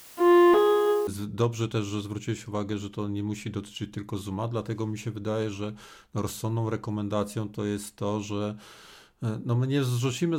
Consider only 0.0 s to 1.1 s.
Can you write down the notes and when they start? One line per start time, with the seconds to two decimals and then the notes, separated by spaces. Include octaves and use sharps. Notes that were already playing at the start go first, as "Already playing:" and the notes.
0.20 F4
0.53 G#4